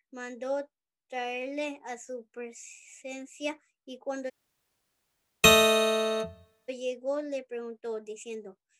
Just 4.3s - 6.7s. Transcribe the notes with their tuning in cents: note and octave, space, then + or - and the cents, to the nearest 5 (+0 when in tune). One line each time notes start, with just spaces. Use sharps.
A3 +0 D#5 +0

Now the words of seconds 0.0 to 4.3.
mandó traerle a su presencia y cuando